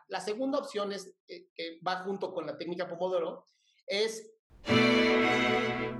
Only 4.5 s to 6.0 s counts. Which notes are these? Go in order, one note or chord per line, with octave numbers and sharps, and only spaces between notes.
B2 A3 E4 D5
F#5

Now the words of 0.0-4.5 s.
La segunda opción es, eh, que va junto con la técnica Pomodoro, es